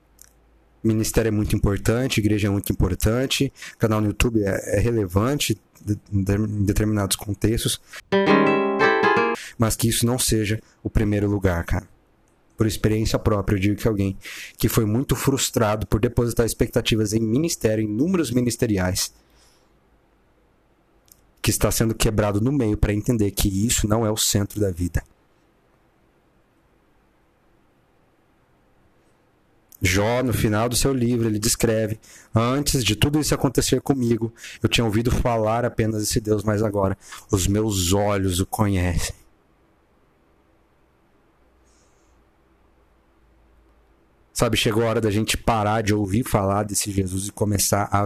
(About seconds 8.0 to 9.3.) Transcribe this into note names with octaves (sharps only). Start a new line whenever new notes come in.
G3
D#3 G3 G#3 C#4
E5
E4 G4 A4 C5
E4 F4 G#4
A#3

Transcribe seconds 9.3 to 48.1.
mas que isso não seja o primeiro lugar, cara por experiência própria, eu digo que alguém que foi muito frustrado por depositar expectativas em ministério, em números ministeriais, que está sendo quebrado no meio para entender que isso não é o centro da vida. Jó, no final do seu livro, ele descreve: Antes de tudo isso acontecer comigo, eu tinha ouvido falar apenas desse Deus, mas agora os meus olhos o conhecem. Sabe, chegou a hora da gente parar de ouvir falar desse Jesus e começar a